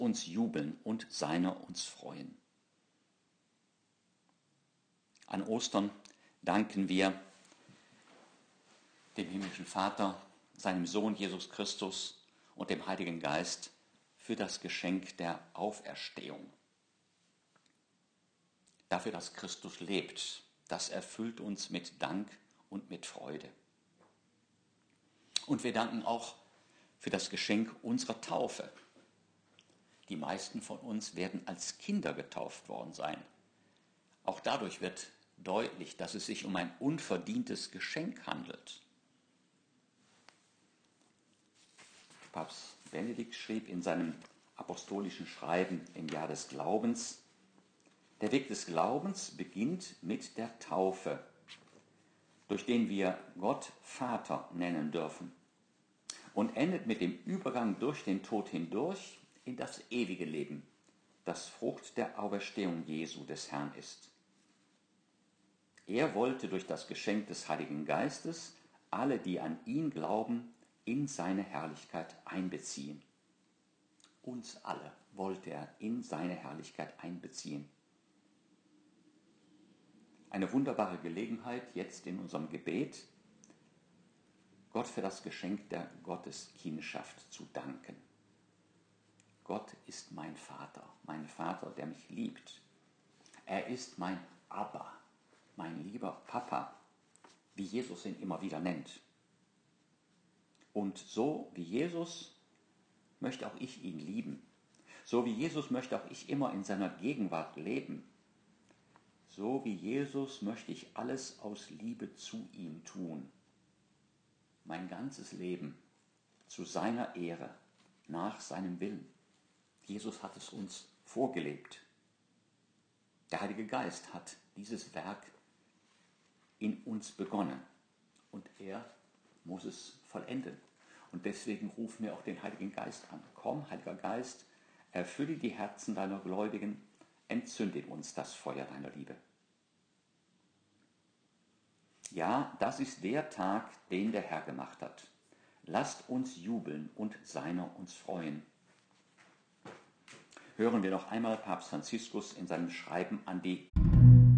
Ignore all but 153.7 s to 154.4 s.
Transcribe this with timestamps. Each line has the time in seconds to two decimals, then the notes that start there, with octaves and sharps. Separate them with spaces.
153.76 D#3
153.85 F3
153.93 B2